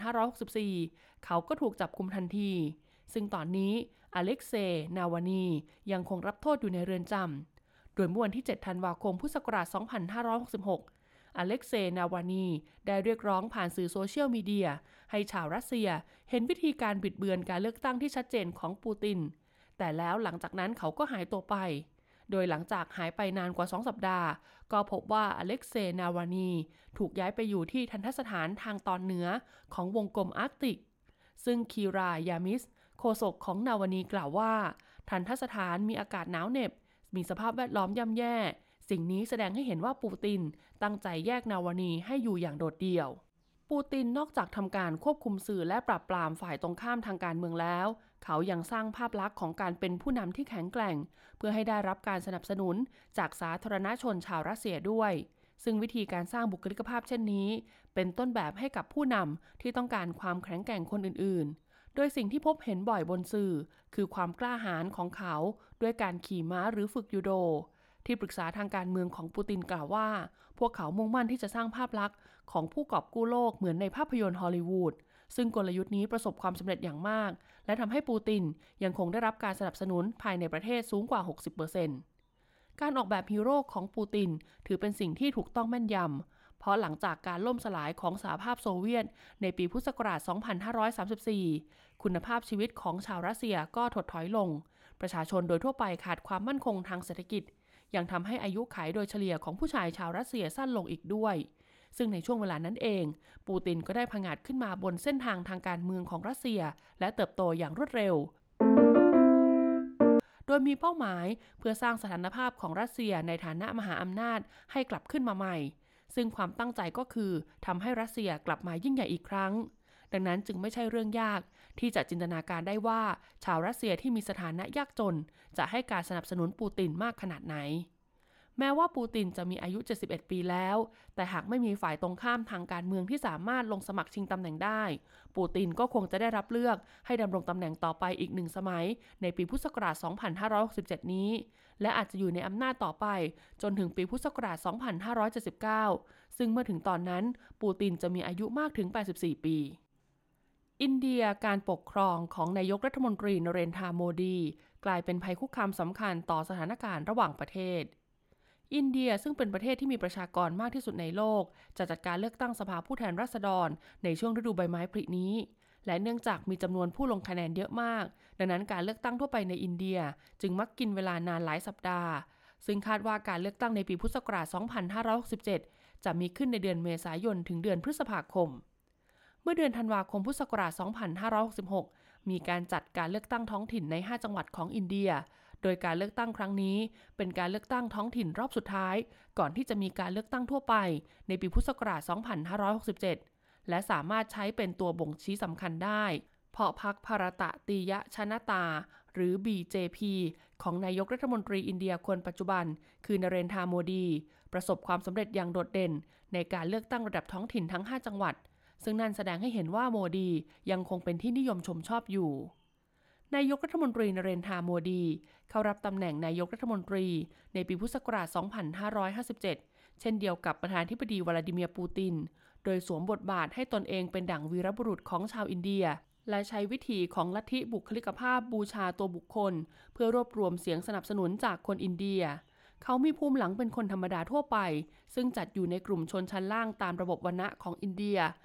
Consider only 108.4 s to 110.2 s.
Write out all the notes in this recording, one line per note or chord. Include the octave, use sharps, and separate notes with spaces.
A3 C4
A#3 D4
D4 F4
C4 E4
A#3 D4